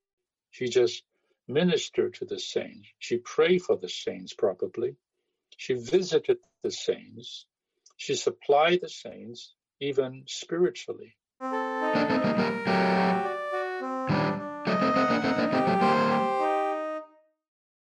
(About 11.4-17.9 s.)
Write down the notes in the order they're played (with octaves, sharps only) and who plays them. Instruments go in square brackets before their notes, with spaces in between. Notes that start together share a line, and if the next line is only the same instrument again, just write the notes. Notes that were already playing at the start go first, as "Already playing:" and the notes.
Already playing: [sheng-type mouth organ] C4
A4
D#4
[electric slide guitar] A#3 D4
[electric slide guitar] A3 C4 [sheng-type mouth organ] D#4
[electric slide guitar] G3 A#3
[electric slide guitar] G3 A#3 [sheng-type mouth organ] A#4
[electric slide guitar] F#3 A3 [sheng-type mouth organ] G4
[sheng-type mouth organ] F#4
D5
F#4
C4
[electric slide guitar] D#3 G3 [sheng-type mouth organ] D4
[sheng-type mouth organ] D4
[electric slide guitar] F#3 A3 [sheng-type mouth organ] D#5
[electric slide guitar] A3 C4
[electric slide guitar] A3 C4 [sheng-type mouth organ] F#5
[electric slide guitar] A#3 D4
[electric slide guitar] A3 C4 [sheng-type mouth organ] D#4
[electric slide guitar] A#3 D4
[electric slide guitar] A3 C4 [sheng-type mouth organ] G4
[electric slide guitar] F#3 A3
[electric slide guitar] G3 A#3 [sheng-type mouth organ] C5
[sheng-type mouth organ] G4
D#4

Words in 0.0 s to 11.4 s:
She just ministered to the saints. She prayed for the saints probably. She visited the saints. She supplied the saints even spiritually,